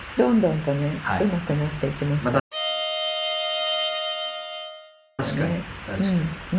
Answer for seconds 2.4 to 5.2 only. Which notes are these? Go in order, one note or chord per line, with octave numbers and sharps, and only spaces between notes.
D#5 F5